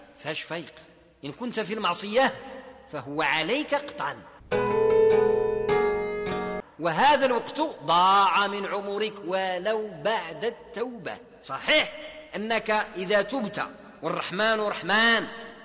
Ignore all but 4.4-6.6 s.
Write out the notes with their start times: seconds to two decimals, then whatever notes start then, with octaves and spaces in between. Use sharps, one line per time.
4.51 B2 G#3 B3 B4
4.71 A4
4.90 A4
5.10 B2 G#3 B3
5.69 F#3 A#3 D#4 G#4
6.26 F#3 A#3 D#4